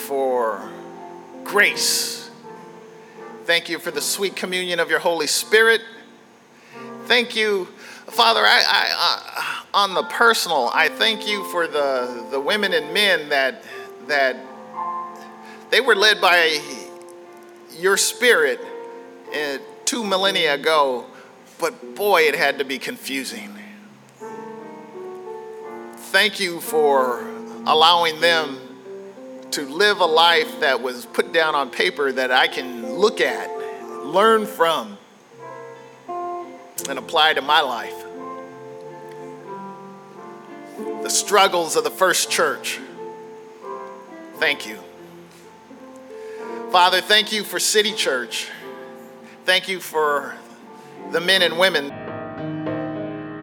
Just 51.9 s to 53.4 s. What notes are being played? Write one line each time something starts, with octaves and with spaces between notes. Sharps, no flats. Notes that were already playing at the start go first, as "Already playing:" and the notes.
Already playing: A#1 G#2 D#3
A#1
D#3
A#1 C5
G#3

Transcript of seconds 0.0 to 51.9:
for grace. Thank you for the sweet communion of your Holy Spirit. Thank you, Father, I, I, uh, on the personal, I thank you for the, the women and men that, that they were led by your spirit uh, two millennia ago, but boy, it had to be confusing. Thank you for allowing them to live a life that was put down on paper that I can look at, learn from, and apply to my life. The struggles of the first church. Thank you. Father, thank you for City Church. Thank you for the men and women